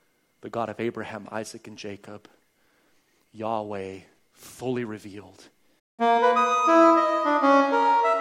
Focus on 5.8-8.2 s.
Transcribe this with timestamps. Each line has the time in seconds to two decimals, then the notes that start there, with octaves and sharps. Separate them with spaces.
6.00 A#3
6.22 B4
6.36 D#6
6.67 E4
6.96 D#5
7.25 D4
7.42 C#4
7.72 A#4
8.04 E5